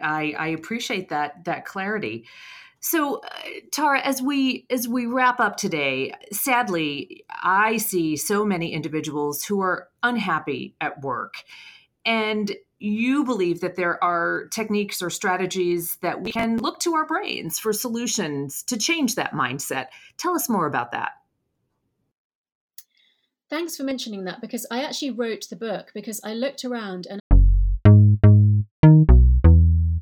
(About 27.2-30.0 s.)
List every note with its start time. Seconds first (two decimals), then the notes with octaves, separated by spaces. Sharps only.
27.31 F#1
27.85 G#2
28.24 G#2
28.83 D#3
29.09 B1
29.44 E2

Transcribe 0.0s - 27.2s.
I, I appreciate that that clarity. So, uh, Tara, as we as we wrap up today, sadly, I see so many individuals who are unhappy at work, and you believe that there are techniques or strategies that we can look to our brains for solutions to change that mindset. Tell us more about that. Thanks for mentioning that because I actually wrote the book because I looked around and